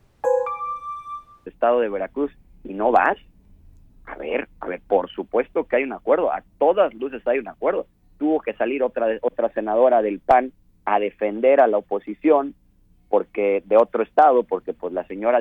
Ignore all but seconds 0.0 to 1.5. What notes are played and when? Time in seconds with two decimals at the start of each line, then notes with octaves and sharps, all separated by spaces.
0.24 B4 C5 G#5
0.46 D6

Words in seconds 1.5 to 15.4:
estado de Veracruz y no vas. A ver, a ver, por supuesto que hay un acuerdo, a todas luces hay un acuerdo. Tuvo que salir otra otra senadora del PAN a defender a la oposición porque de otro estado, porque pues la señora